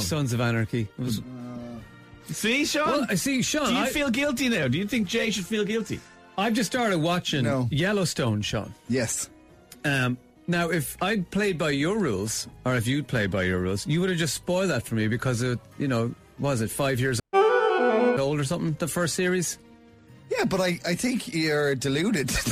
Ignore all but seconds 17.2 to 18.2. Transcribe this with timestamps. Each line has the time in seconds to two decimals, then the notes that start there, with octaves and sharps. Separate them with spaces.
17.34 G4
17.42 A4
17.49 B4
17.60 A4
17.69 F#4
17.79 B3
17.90 A3
17.99 B3